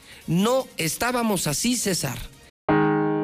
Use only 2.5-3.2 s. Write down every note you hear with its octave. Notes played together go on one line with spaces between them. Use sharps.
D#3 G#3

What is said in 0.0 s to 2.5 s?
No estábamos así, César.